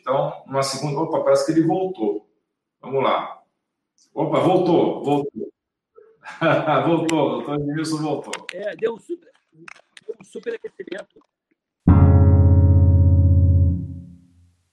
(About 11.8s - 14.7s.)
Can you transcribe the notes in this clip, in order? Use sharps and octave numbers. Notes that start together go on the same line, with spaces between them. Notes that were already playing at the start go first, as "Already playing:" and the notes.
F2 G#2 C#3